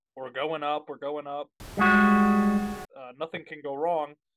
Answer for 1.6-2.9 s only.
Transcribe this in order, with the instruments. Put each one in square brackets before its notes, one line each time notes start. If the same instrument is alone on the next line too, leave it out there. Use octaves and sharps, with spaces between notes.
[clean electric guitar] G3 G#3 F#4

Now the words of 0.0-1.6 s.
We're going up, we're going up.